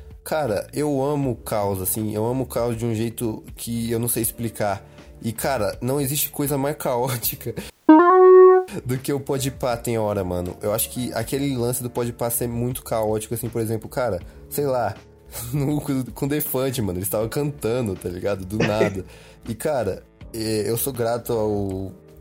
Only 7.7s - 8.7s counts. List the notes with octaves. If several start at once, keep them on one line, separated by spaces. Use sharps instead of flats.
D#4
F4
F#4